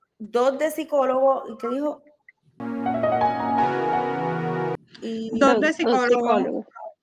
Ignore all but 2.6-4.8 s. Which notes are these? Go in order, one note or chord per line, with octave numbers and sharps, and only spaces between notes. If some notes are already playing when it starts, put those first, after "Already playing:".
Already playing: A#2 A#3 C#4
F#5
E5
D#5
F#5
G#5
A#5
C#3 E3 B3 F#4 A#4 G#5
F#5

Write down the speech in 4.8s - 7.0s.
dos de psicólogo.